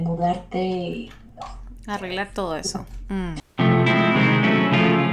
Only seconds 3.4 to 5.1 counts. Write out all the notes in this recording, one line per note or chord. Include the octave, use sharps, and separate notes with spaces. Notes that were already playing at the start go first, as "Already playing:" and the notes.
C3 F3 A3
F3 G#3 C4 E4
C3 D#3 G#3 C4
F#3 A3 C#4 E4
C#3 F3 A3 C#4 F4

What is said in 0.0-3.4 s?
mudarte. Y, Arreglar todo eso.